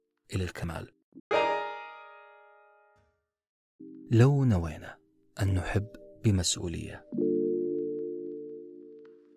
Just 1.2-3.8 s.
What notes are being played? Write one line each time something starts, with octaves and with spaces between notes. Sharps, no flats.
G#4 A#4 D5 D#5 A#5